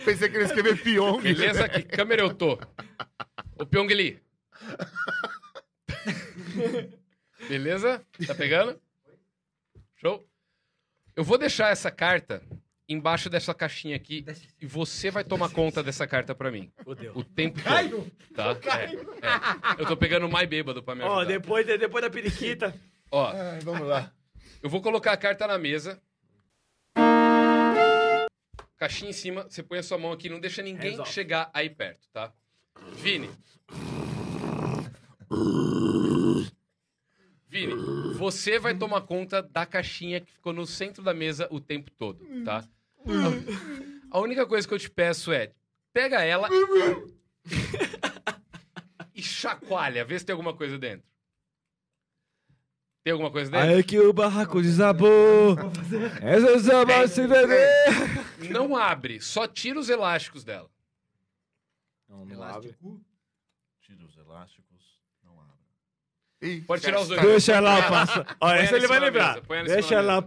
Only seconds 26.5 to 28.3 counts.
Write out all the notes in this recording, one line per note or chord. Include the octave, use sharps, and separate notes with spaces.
A#3 D#4
A4 F5